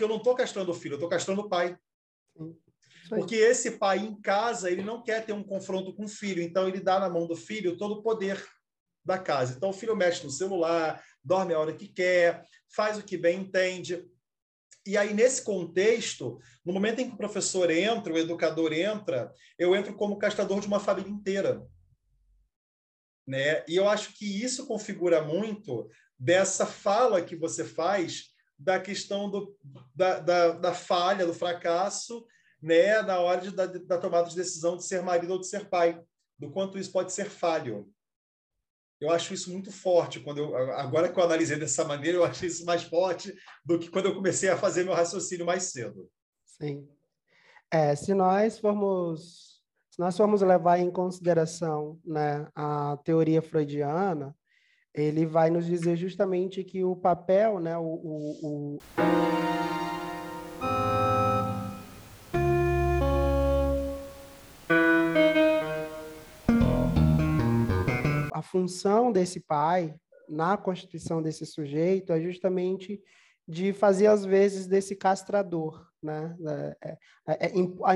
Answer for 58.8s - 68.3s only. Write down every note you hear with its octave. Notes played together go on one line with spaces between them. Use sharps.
E3 F3 D#4 F4 A#5
A1 E2 G2 C4 D#6
C#2 F4
C#4
E3
D#4
D#4
D#3
A#3
E1
D#2
D#3
A#2
F#2
B2
D3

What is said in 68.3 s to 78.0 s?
a função desse pai na constituição desse sujeito é justamente de fazer, às vezes, desse castrador, né? É, é, é, a